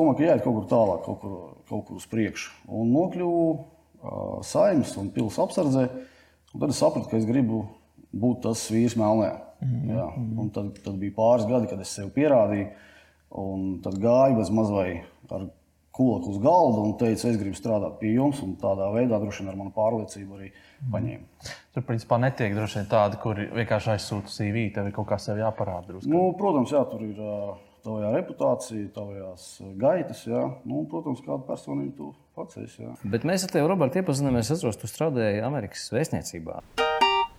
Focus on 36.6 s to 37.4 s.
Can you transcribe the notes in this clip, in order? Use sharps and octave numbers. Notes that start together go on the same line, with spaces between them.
A#4 D#5 G5
G4 A#5